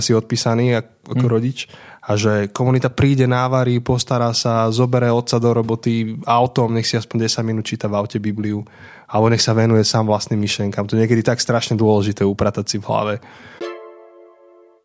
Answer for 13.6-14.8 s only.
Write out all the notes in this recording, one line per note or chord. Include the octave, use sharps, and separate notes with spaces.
F4 A4 C#5 D5 E5 C6